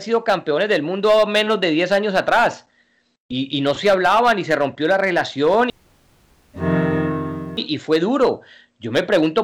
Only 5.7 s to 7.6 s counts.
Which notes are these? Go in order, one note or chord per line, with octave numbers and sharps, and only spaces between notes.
F2 C3 D#3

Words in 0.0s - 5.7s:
sido campeones del mundo menos de 10 años atrás. Y, no se hablaban y se rompió la relación